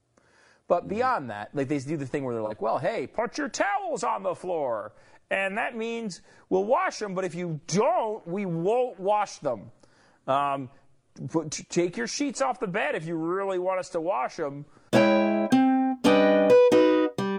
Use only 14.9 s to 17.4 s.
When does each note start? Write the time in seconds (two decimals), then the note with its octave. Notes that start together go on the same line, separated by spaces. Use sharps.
14.93 G#3 E4 C#5 E5 G5
15.52 C4
16.04 G3 C#4 D4 B4 D#5 G5
16.50 B4
16.72 D#4 F#4 B4
17.18 G3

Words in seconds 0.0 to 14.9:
But beyond that, like they do the thing where they're like, "Well, hey, put your towels on the floor, and that means we'll wash them. But if you don't, we won't wash them. Um, put, take your sheets off the bed if you really want us to wash them."